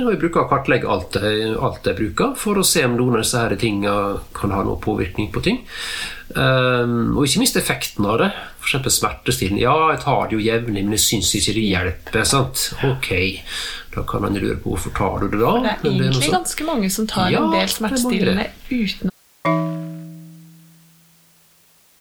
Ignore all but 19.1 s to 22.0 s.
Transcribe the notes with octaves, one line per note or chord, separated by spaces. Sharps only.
E3 D#4 E5